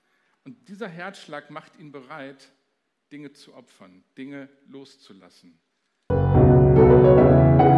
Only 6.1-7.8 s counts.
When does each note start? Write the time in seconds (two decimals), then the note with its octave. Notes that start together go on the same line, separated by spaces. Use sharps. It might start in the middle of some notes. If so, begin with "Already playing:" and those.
Already playing: F#1 B4
6.34 C#2 B2 F#3
6.76 C#2 B2 F#3 A4
6.90 B4
7.04 C#5
7.17 E2 C#3 E3 E5
7.59 C#3 E3 F#5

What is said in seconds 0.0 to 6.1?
Und dieser Herzschlag macht ihn bereit, Dinge zu opfern, Dinge loszulassen,